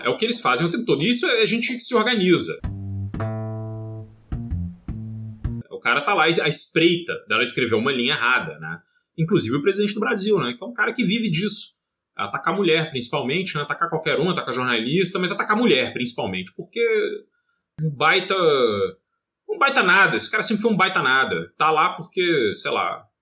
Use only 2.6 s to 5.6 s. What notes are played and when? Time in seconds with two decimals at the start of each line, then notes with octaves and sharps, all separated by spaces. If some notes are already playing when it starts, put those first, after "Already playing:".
2.64 G2
3.14 G2
3.20 A2
4.32 A#2
4.51 F2
4.88 A2
5.44 A#2